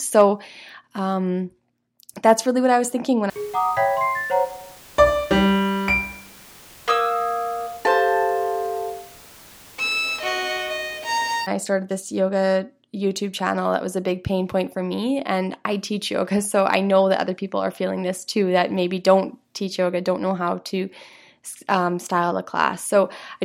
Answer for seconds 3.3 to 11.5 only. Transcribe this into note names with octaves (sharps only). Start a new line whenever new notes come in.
G#4
F#5 A#5 D6 D#6
C#5 E5 G5 B5 G#6 B6
C6 C7
A6
C5 C#5 F#5 A#5
D5
G3
D7
A#3 D#6 E6
G4 A4 C5 F5 A5
E6
F#4 D#5
D#5
A#5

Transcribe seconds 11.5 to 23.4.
I started this yoga YouTube channel. That was a big pain point for me. And I teach yoga, so I know that other people are feeling this too, that maybe don't teach yoga, don't know how to um, style a class. So I